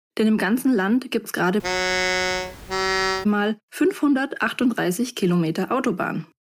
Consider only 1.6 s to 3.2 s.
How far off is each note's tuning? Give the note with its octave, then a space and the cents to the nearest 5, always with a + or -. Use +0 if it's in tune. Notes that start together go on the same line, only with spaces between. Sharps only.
F#3 -10
F#3 +45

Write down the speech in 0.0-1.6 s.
denn im ganzen Land gibt's gerade